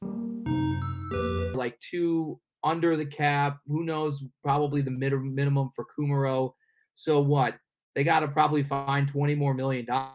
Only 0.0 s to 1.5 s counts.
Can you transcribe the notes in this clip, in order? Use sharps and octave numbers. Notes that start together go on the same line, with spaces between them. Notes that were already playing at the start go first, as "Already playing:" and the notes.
G3 A#3
F#2 C3 D#4
E6
F2 A#3 G4 B4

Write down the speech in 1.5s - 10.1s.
like two under the cap. Who knows? Probably the mid- minimum for Kumerow. So what? They got to probably find 20 more million